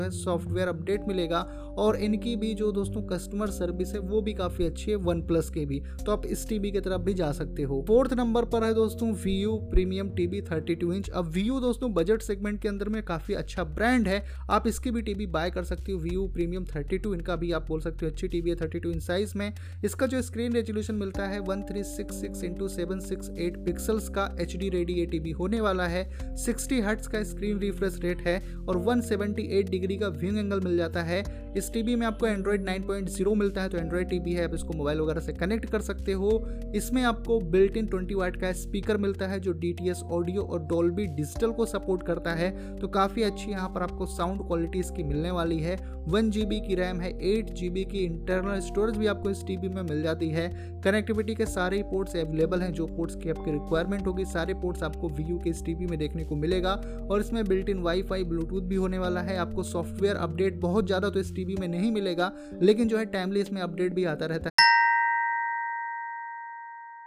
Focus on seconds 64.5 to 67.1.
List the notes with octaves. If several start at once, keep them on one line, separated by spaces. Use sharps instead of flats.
A#5 G6 A#6 B6